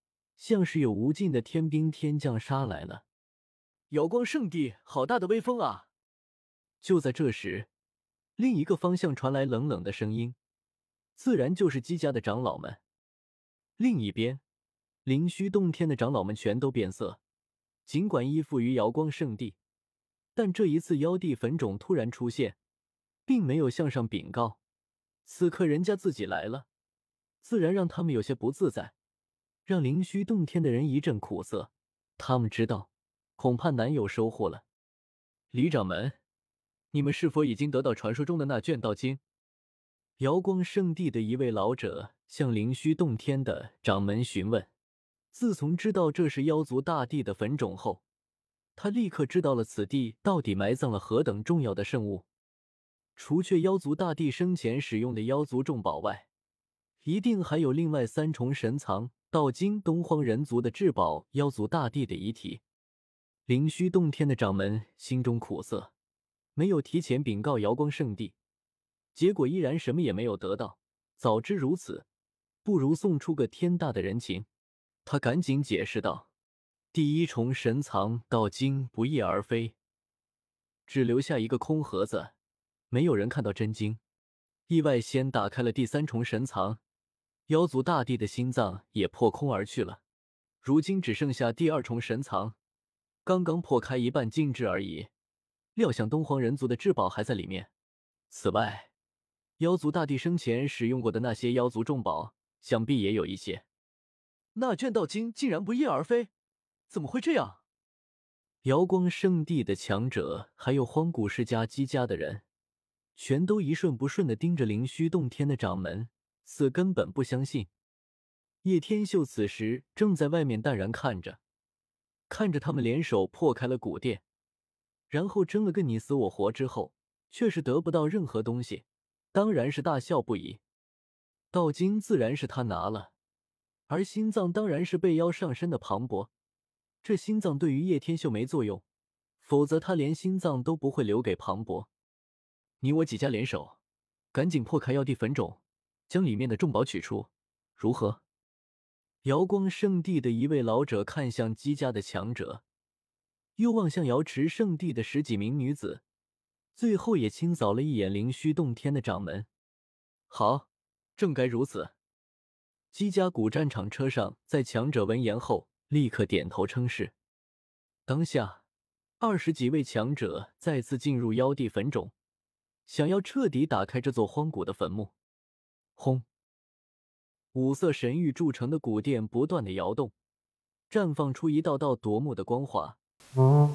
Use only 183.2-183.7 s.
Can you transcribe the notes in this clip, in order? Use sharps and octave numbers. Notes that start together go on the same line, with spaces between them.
C3
D3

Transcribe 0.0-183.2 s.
像是有无尽的天兵天将杀来了。瑶光圣地好大的威风啊！就在这时，另一个方向传来冷冷的声音，自然就是姬家的长老们。另一边，灵虚洞天的长老们全都变色。尽管依附于瑶光圣地，但这一次妖帝坟冢突然出现，并没有向上禀告。此刻人家自己来了，自然让他们有些不自在，让灵虚洞天的人一阵苦涩。他们知道，恐怕难有收获了。李掌门，你们是否已经得到传说中的那卷道经？瑶光圣地的一位老者。向灵虚洞天的掌门询问。自从知道这是妖族大帝的坟冢后，他立刻知道了此地到底埋葬了何等重要的圣物。除却妖族大帝生前使用的妖族重宝外，一定还有另外三重神藏道经东荒人族的至宝妖族大帝的遗体。灵虚洞天的掌门心中苦涩，没有提前禀告瑶光圣地，结果依然什么也没有得到。早知如此。不如送出个天大的人情，他赶紧解释道：“第一重神藏道经不翼而飞，只留下一个空盒子，没有人看到真经。意外先打开了第三重神藏，妖族大帝的心脏也破空而去了。如今只剩下第二重神藏，刚刚破开一半静置而已。料想东皇人族的至宝还在里面。此外，妖族大帝生前使用过的那些妖族重宝。”想必也有一些。那卷道经竟然不翼而飞，怎么会这样？瑶光圣地的强者，还有荒古世家姬家的人，全都一瞬不瞬的盯着灵虚洞天的掌门，似根本不相信。叶天秀此时正在外面淡然看着，看着他们联手破开了古殿，然后争了个你死我活之后，却是得不到任何东西，当然是大笑不已。道经自然是他拿了，而心脏当然是被妖上身的庞博。这心脏对于叶天秀没作用，否则他连心脏都不会留给庞博。你我几家联手，赶紧破开药地坟冢，将里面的重宝取出，如何？瑶光圣地的一位老者看向姬家的强者，又望向瑶池圣地的十几名女子，最后也清扫了一眼灵虚洞天的掌门。好。正该如此。姬家古战场车上，在强者闻言后，立刻点头称是。当下，二十几位强者再次进入妖帝坟冢，想要彻底打开这座荒古的坟墓。轰！五色神玉铸成的古殿不断的摇动，绽放出一道道夺目的光华，